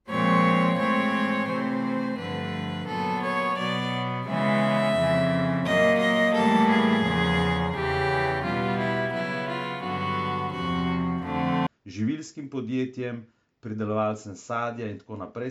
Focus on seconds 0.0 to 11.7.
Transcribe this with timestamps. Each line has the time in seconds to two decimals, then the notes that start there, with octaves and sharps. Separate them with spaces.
0.09 A#2 F3 G#3 C4 C#5
0.79 A2 E3 G#3 C4 C#5
1.48 C3 E3 A3 C4 C5
2.18 G2 D3 F3 A3 B4
2.87 A#2 F#3 B3 A4
3.22 C#5
3.57 B2 F#3 B3 D5
4.27 C#3 E3 G#3 B3 E5
4.96 F2 C#3 E3
5.66 A#2 F#3 A#3 D#5
6.00 D#5
6.35 A2 E3 G3 A#3 A4
6.70 G#4
7.04 E2 C#3 F3
7.74 E2 C#3 E3 G4
8.43 B2 G3 B3 F4
8.78 E4
9.13 C#3 F#3 B3 E4
9.48 F4
9.82 G2 D3 F#3 B3 F#4
10.52 E2 C3 F3 F#4
11.22 F2 D3 F3 A3 C4